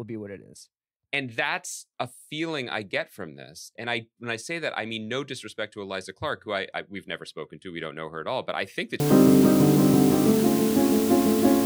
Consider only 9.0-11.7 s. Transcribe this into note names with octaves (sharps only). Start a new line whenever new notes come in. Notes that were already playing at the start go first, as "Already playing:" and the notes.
Already playing: D3
G3 C4 D#4 G4
D3
G3 C4 D#4 G4
D3
G3 C4 D#4 G4
D3
G3 C4 D#4 G4
A3
C#4 F4
A3
C#4 F4
A3
C#4 F4
A3
C#4 F4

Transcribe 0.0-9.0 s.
will be what it is? and that's a feeling I get from this. And I, when I say that, I mean no disrespect to Eliza Clark, who I, I we've never spoken to, we don't know her at all, but I think that